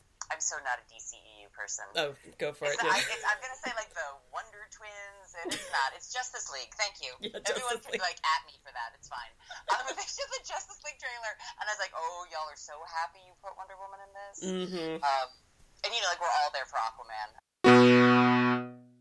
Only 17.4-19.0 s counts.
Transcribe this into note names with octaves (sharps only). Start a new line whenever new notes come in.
B2 B3 F#4